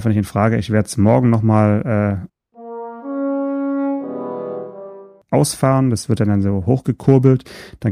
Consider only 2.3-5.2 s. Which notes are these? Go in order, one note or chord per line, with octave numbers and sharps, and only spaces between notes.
A#3
C#4
B2 E3 G3 G#3 B3
G3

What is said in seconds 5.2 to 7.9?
äh, ausfahren. Das wird dann, so hochgekurbelt. Dann